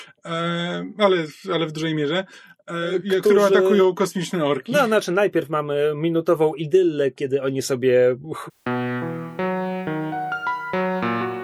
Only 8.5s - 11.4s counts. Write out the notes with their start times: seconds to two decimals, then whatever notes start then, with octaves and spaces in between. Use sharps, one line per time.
8.66 B2
9.02 E3
9.39 F#3
9.87 D#3
10.12 F#5
10.32 F6
10.47 B5
10.73 F#3
11.02 A#2
11.21 F#4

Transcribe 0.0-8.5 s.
E, ale, ale w dużej mierze. E, Którzy- Które atakują kosmiczne orki. No, znaczy najpierw mamy minutową idyllę, kiedy oni sobie